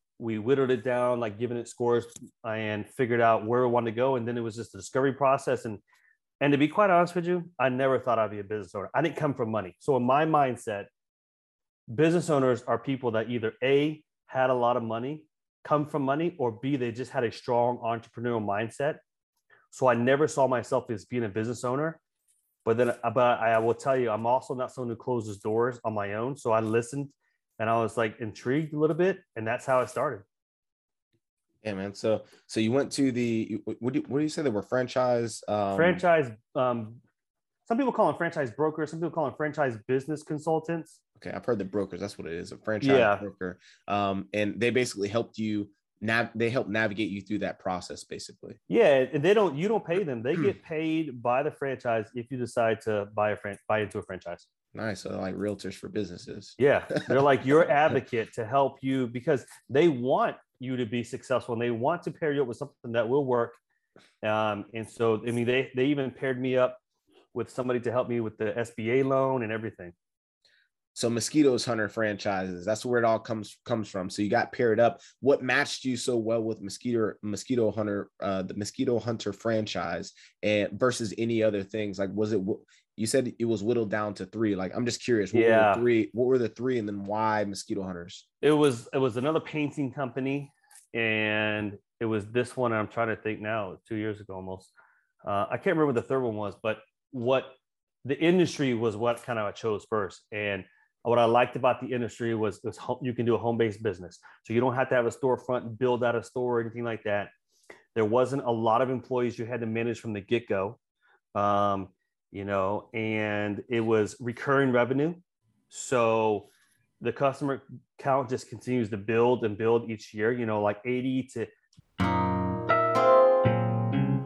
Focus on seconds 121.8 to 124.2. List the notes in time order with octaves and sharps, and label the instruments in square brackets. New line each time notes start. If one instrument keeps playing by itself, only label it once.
[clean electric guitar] F#2 [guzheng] A#2 D#4
[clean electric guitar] A#4 E5
[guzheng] C4 F4 G#4
[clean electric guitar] A#2 F#3
C2 C#3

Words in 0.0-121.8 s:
we whittled it down, like giving it scores and figured out where we wanted to go. And then it was just a discovery process. And and to be quite honest with you, I never thought I'd be a business owner. I didn't come from money. So in my mindset, business owners are people that either A had a lot of money, come from money, or B, they just had a strong entrepreneurial mindset. So I never saw myself as being a business owner. But then, but I will tell you, I'm also not someone who closes doors on my own. So I listened and I was like intrigued a little bit, and that's how it started. Yeah, man. So, so you went to the what do you, what do you say they were franchise? Um... Franchise. Um, some people call them franchise brokers. Some people call them franchise business consultants. Okay, I've heard the brokers. That's what it is, a franchise yeah. broker. Um, and they basically helped you. Nav- they help navigate you through that process, basically. Yeah, and they don't. You don't pay them. They get paid by the franchise if you decide to buy a fran- buy into a franchise. Nice. So like realtors for businesses. Yeah. They're like your advocate to help you because they want you to be successful and they want to pair you up with something that will work. Um, and so, I mean, they, they even paired me up with somebody to help me with the SBA loan and everything. So mosquitoes hunter franchises, that's where it all comes comes from. So you got paired up. What matched you so well with mosquito mosquito hunter, uh, the mosquito hunter franchise, and versus any other things? Like, was it you said it was whittled down to three. Like, I'm just curious. What yeah. Were the three. What were the three, and then why mosquito hunters? It was it was another painting company, and it was this one. I'm trying to think now. Two years ago, almost. Uh, I can't remember what the third one was, but what the industry was what kind of I chose first, and what I liked about the industry was, was you can do a home-based business. So you don't have to have a storefront build out a store or anything like that. There wasn't a lot of employees you had to manage from the get-go, um, you know, and it was recurring revenue. So the customer count just continues to build and build each year, you know, like 80 to